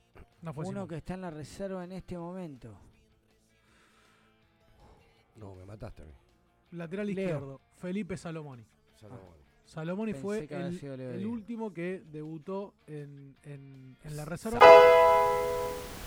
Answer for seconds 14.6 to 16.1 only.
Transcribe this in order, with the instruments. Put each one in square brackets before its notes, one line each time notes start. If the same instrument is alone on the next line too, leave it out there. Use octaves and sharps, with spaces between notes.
[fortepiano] G#4 B4 E5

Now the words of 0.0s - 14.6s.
No fue Uno que está en la reserva en este momento. No, me mataste a mí. Lateral izquierdo, Felipe Salomoni. Salomoni. Salomoni fue el, último que debutó en, la reserva.